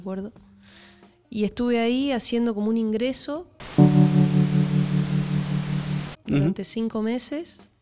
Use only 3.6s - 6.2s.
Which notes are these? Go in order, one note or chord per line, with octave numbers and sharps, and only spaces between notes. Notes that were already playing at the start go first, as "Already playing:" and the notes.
D3 F#3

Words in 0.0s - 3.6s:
acuerdo. Y estuve ahí haciendo como un ingreso